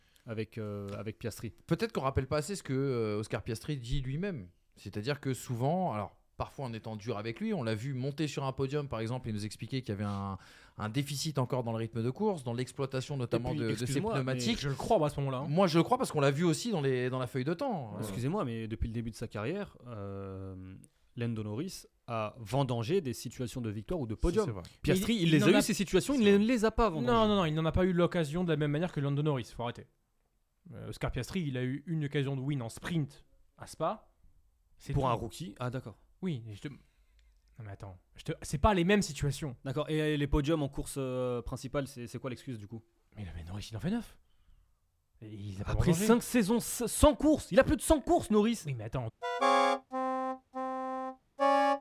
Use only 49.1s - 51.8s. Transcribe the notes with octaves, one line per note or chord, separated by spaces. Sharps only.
B4 F5
C4 G#4 C#5 F5 C#6 D6
C4
C4
C#4 C#5 D5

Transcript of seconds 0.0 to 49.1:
avec, euh, avec Piastri. Peut-être qu'on rappelle pas assez ce que euh, Oscar Piastri dit lui-même. C'est-à-dire que souvent, alors parfois en étant dur avec lui, on l'a vu monter sur un podium par exemple et nous expliquer qu'il y avait un, un déficit encore dans le rythme de course, dans l'exploitation notamment puis, de, de ses pneumatiques. Je le crois moi, à ce moment-là. hein. Moi je le crois parce qu'on l'a vu aussi dans, les, dans la feuille de temps. Euh, Excusez-moi, mais depuis le début de sa carrière, euh, Lando Norris a vendangé des situations de victoire ou de podium. Piastri, il, il- les il a eu, a- ces situations, il ne les a pas vendangées. Non, non, non, il n'en a pas eu l'occasion de la même manière que Lando Norris. Faut arrêter. Euh, Oscar Piastri, il a eu une occasion de win en sprint à Spa. C'est Pour tout. un rookie. Ah, d'accord. Oui, je te... Non mais attends, je te... c'est pas les mêmes situations. D'accord. Et les podiums en course euh, principale, c'est quoi l'excuse du coup? Mais, mais Norris, il en fait 9. Il a pas Après vendangé. 5 saisons, 100 courses Il a plus de 100 courses, Norris Oui, mais attends, en